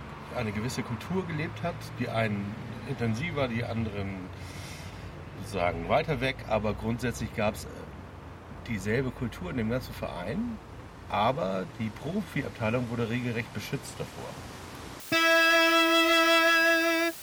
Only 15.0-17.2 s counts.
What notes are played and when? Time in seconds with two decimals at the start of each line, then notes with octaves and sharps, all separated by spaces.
15.12 E4 E5